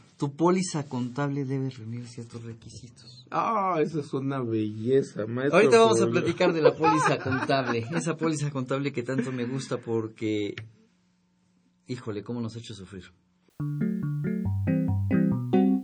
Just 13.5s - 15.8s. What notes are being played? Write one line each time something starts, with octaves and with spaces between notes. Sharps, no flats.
D3
F#3 A3
D3
F#3 A3
G2
E3 G3 C4
G2
E3 G3 C4
B2
G3 C4 F#4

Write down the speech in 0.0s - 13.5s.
Tu póliza contable debe reunir ciertos requisitos. Ah, eso es una belleza, maestro. Ahorita vamos a platicar de la póliza contable. Esa póliza contable que tanto me gusta porque, híjole, cómo nos ha hecho sufrir.